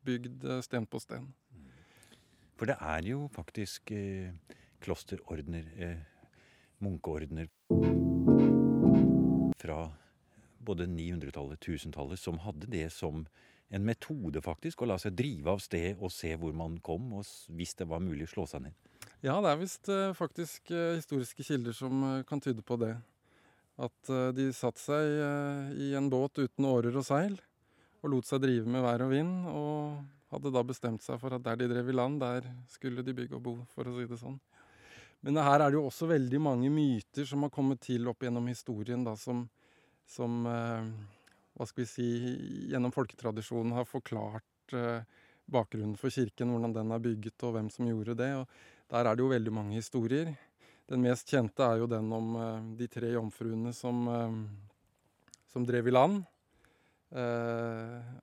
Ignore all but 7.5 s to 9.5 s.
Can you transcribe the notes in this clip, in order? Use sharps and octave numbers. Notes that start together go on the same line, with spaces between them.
F2 C3 E3 A3
C#3 F3 A#3 D#4
D2 C3 E3 G3